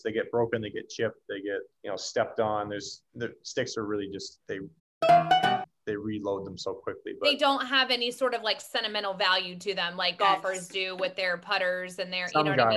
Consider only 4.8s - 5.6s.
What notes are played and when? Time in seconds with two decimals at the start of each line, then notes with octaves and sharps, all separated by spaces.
5.02 E5
5.09 E2 F5
5.31 F#5
5.43 B2 G3 F#5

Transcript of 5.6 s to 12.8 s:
they reload them so quickly but they don't have any sort of like sentimental value to them like golfers do with their putters and their some you know what guys